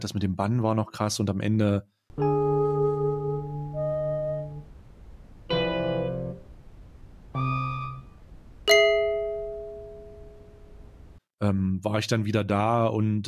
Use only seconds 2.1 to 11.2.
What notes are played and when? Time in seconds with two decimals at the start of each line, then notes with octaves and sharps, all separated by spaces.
2.18 D3 G#4 A4 G#5
3.74 D#5
5.50 C2 E3 F3 B4 D5
7.35 C3 D6 D#6
8.68 G#4 E5 C7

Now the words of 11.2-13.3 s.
ähm, war ich dann wieder da und